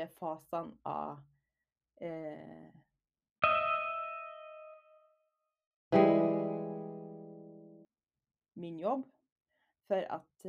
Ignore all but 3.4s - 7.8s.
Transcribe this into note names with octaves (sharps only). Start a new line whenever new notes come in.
D#5 E5
E3 G3 G#3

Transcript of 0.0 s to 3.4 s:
fasene av eh,